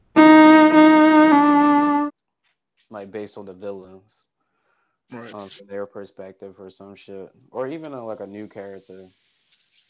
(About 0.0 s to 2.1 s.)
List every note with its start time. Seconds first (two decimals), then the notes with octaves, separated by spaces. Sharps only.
0.16 D#4
0.75 D#4
1.32 D4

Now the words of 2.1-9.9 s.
like based on the villains, right. um, from their perspective or some shit, or even uh, like a new character.